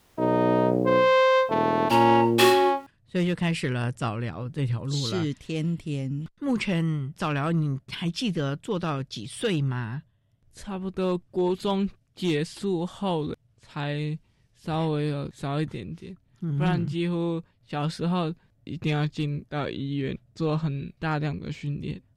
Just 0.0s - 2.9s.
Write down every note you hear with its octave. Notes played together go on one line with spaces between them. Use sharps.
B1 D#4
C5
E1 A3
A#2 C#4 A#5
C#4 F#4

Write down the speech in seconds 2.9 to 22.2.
所以就开始了早疗这条路了。是天天。目前早疗，你还记得做到几岁吗？差不多国中结束后了，才稍微有少一点点，不然几乎。小时候一定要进到医院做很大量的训练，